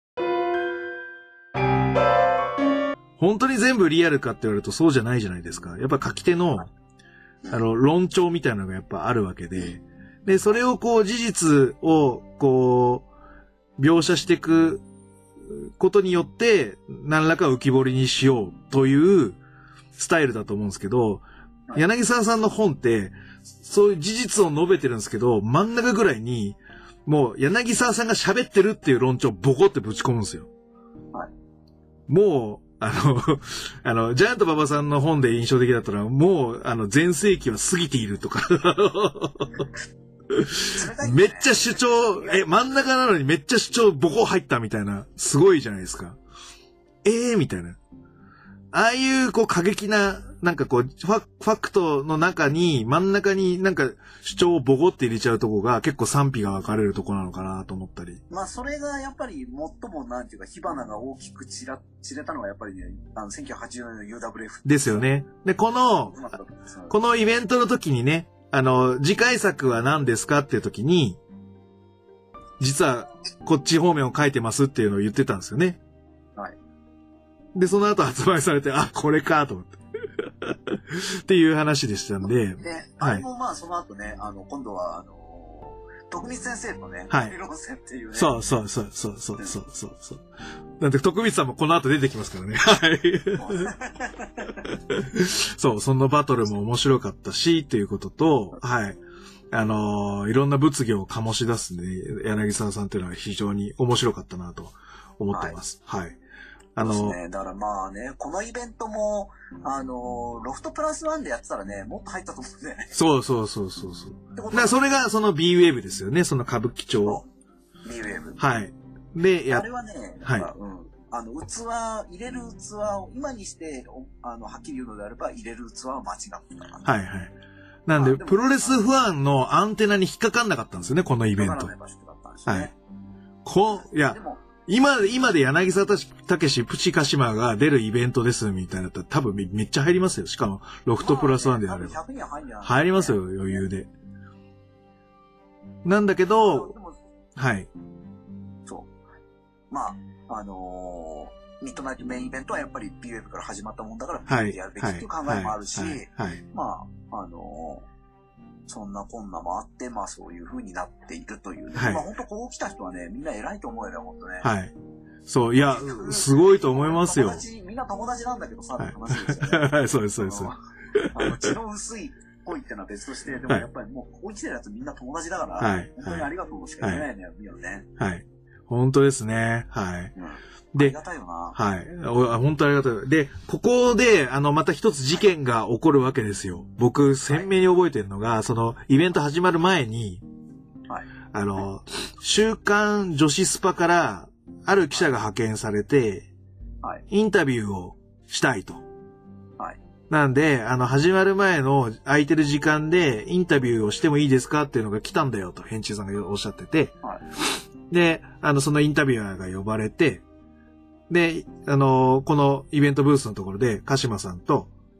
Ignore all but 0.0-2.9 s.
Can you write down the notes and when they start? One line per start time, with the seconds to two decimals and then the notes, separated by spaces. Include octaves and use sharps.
0.17 F4 B4
0.54 G6
1.54 C2 G4 G#5 D7
1.95 B4 C5 D5 F5 A5 E6
2.38 C#6
2.58 C#4 D5